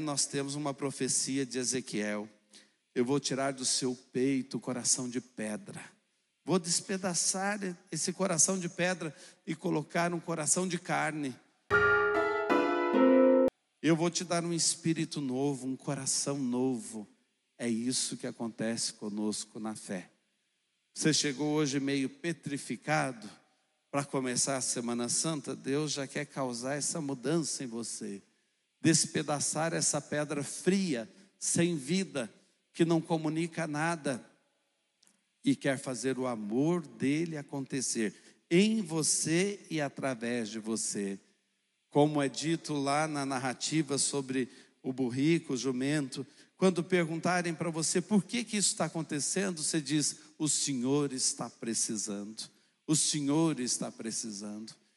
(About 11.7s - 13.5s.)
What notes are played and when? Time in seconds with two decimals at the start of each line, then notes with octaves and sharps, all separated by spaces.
11.71 A#1 G#4 D6 F6
12.14 E4 A4 E5
12.50 D4 E4 F4 B4
12.93 C4 A#4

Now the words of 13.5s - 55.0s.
eu vou te dar um espírito novo, um coração novo. É isso que acontece conosco na fé. Você chegou hoje meio petrificado para começar a Semana Santa, Deus já quer causar essa mudança em você, despedaçar essa pedra fria, sem vida, que não comunica nada. E quer fazer o amor dele acontecer em você e através de você. Como é dito lá na narrativa sobre o burrico, o jumento, quando perguntarem para você por que, que isso está acontecendo, você diz: o Senhor está precisando, o Senhor está precisando.